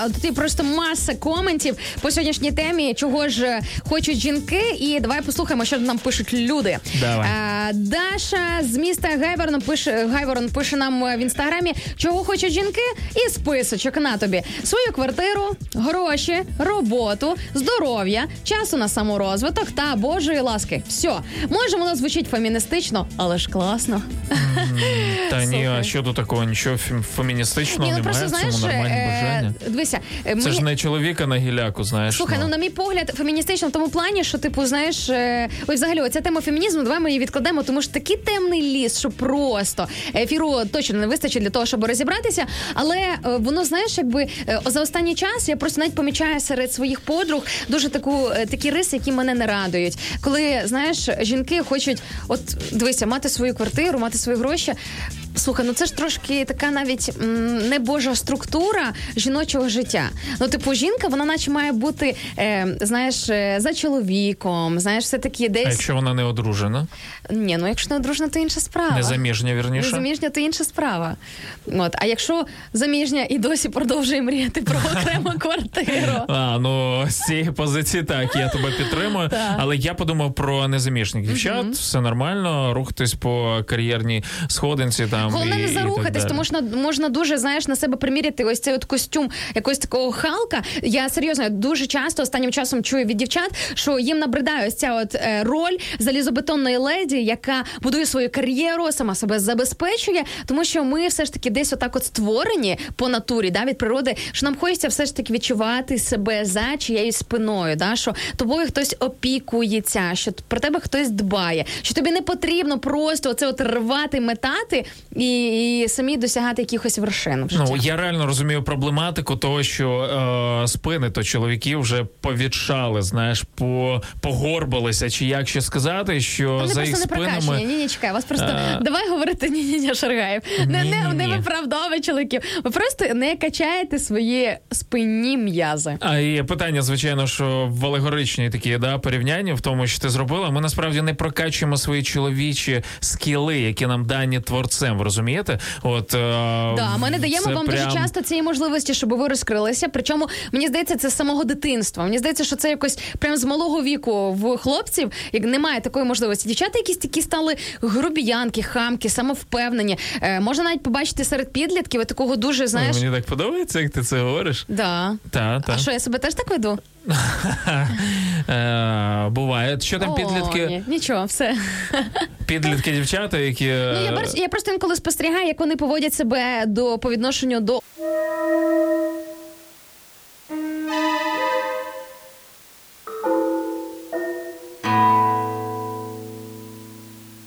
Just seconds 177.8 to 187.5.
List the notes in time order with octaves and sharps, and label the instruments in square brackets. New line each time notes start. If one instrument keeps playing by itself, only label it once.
[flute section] E4 D#5
[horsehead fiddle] D#4
[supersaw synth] D#5 A5 B5
[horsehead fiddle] C5
[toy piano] A4 E6
E4 F#4 A4 B4 C5 A5
F4 B4 E5
[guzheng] A2 B3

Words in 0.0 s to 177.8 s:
тут є просто маса коментів по сьогоднішній темі, чого ж хочуть жінки. І давай послухаємо, що нам пишуть люди. Давай. Даша з міста Гайворон пише Гайворон пише нам е, в інстаграмі, чого хочуть жінки, і списочок на тобі свою квартиру, гроші, роботу, здоров'я, часу на саморозвиток та Божої ласки. Все, може воно звучить феміністично, але ж класно. Та ні, а що тут такого? Нічого фем- феміністичного Ні, ну немає. просто в цьому знаєш, нормальні е, дивися, е, Це мені- ж не чоловіка на гіляку, знаєш. Слухай, ну на мій погляд, феміністично в тому плані, що типу, знаєш, ой, взагалі, оця тема фемінізму, давай ми її відкладемо, тому що такий темний ліс, що просто ефіру точно не вистачить для того, щоб розібратися. Але е, воно, знаєш, якби е, за останній час я просто навіть помічаю серед своїх подруг дуже таку е, такі риси, які мене не радують. Коли знаєш, жінки хочуть, от дивися, мати свою квартиру, мати свої гроші. Слухай, ну це ж трошки така навіть м, небожа структура жіночого життя. Ну, типу, жінка, вона наче має бути, е, знаєш, за чоловіком, знаєш, все таки А десь. якщо вона не одружена, Ні, ну якщо не одружена, то інша справа. незаміжня, вірніше. Незаміжня, то інша справа. От. А якщо заміжня і досі продовжує мріяти про окрему квартиру. А, ну з цієї позиції так, я тебе підтримую. Але я подумав про незаміжних дівчат. Все нормально, рухатись по кар'єрній сходинці. Там Головне не зарухатись, тому що можна дуже знаєш на себе приміряти ось цей от костюм якогось такого халка. Я серйозно дуже часто останнім часом чую від дівчат, що їм набридає ось ця от е, роль залізобетонної леді, яка будує свою кар'єру, сама себе забезпечує, тому що ми все ж таки десь отак от створені по натурі, да, від природи, що нам хочеться все ж таки відчувати себе за чиєюсь спиною, да, що тобою хтось опікується, що про тебе хтось дбає, що тобі не потрібно просто оце от рвати, метати і, і самі досягати якихось вершин в житті. Ну я реально розумію проблематику того, що е, спини то чоловіків вже повідшали, знаєш, по погорбалися, чи як ще сказати, що за просто їх не спинами. Ні, ні, чекай, вас просто Е. давай говорити ні, ні, ні, Шаргаєв. Не, не, не виправдовуй чоловіків. Ви просто не качаєте свої спинні м'язи. А і питання, звичайно, що в алегоричній такі да, порівняння в тому, що ти зробила. Ми насправді не прокачуємо свої чоловічі скіли, які нам дані творцем. Розумієте? От е, Да, ми не даємо вам прям... дуже часто цієї можливості, щоб ви розкрилися. Причому мені здається, це з самого дитинства. Мені здається, що це якось прям з малого віку в хлопців, як немає такої можливості. Дівчата якісь такі стали грубіянки, хамки, самовпевнені. Е, можна навіть побачити серед підлітків такого дуже, знаєш. Мені так подобається, як ти це говориш. Да. Та, та. А що, я себе теж так веду? Е, буває. Що там підлітки? ні, нічого, все. Підлітки дівчата, які. Ну, я, е, я просто інколи спостерігаю, як вони поводять себе до по відношенню до